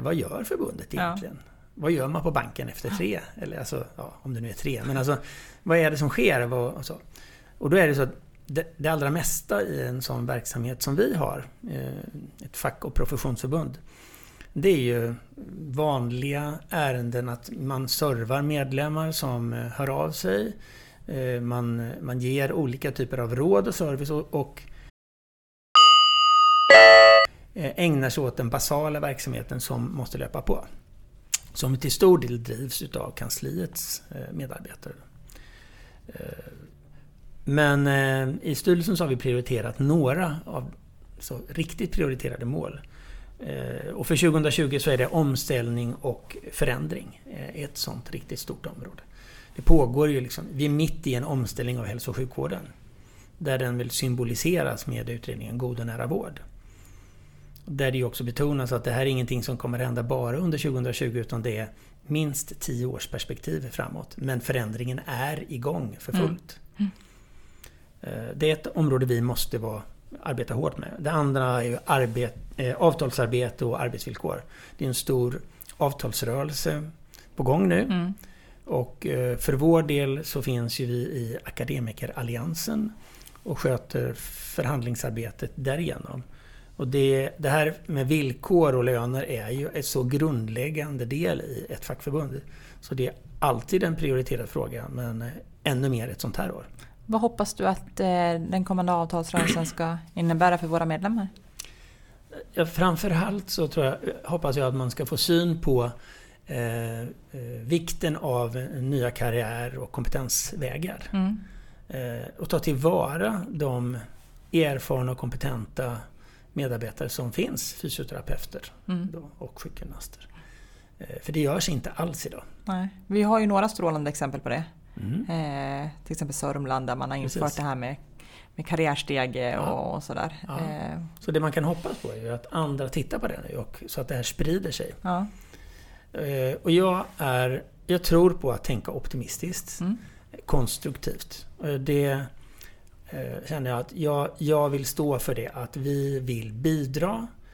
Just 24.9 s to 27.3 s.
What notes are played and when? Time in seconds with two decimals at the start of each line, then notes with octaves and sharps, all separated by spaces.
25.75 D#6 F#7
26.70 C#5 E5 B6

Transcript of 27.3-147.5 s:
ägnar sig åt den basala verksamheten som måste löpa på. Som till stor del drivs utav kansliets medarbetare. Men eh, i styrelsen så har vi prioriterat några av så riktigt prioriterade mål. Eh, och för 2020 så är det omställning och förändring eh, ett sånt riktigt stort område. Det pågår ju liksom, vi är mitt i en omställning av hälso och sjukvården där den vill symboliseras med utredningen God och nära vård. Där det också betonas att det här är ingenting som kommer hända bara under 2020 utan det är minst 10 års perspektiv framåt. Men förändringen är igång för fullt. Mm. Mm. Det är ett område vi måste vara, arbeta hårt med. Det andra är arbet, eh, avtalsarbete och arbetsvillkor. Det är en stor avtalsrörelse på gång nu. Mm. Och eh, för vår del så finns ju vi i Akademikeralliansen och sköter förhandlingsarbetet därigenom. Och det, det här med villkor och löner är ju en så grundläggande del i ett fackförbund. Så det är alltid en prioriterad fråga men ännu mer ett sånt här år. Vad hoppas du att eh, den kommande avtalsrörelsen ska innebära för våra medlemmar? Ja, framförallt så tror jag, hoppas jag att man ska få syn på eh, eh vikten av nya karriär och kompetensvägar. Mm. Eh, och ta tillvara de erfarna och kompetenta medarbetare som finns, fysioterapeuter mm. och sjukgymnaster. Eh, för det görs inte alls idag. Nej. Vi har ju några strålande exempel på det. Mm. Eh, till exempel Sörmland där man har infört Precis. det här med, med karriärstege Ja. och, sådär. Ja. Eh, Så det man kan hoppas på är att andra tittar på det nu och så att det här sprider sig. ja. Eh, Och jag, är, jag tror på att tänka optimistiskt, Mm. konstruktivt. Eh, Det eh, känner jag att jag, jag vill stå för det, att vi vill bidra